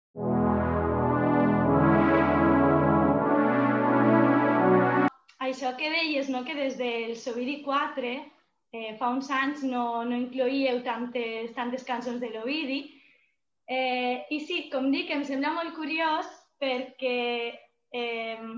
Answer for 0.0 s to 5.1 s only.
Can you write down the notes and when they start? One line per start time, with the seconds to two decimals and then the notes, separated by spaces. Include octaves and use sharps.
0.14 E2 B2 G#3
0.87 D4
1.61 E2 D3 G#3 C#4 E4
3.08 B2 A3 C#4 D4
3.81 C#4 E4
4.18 C#4 E4
4.54 B2 F#3 C#4 D4 F#4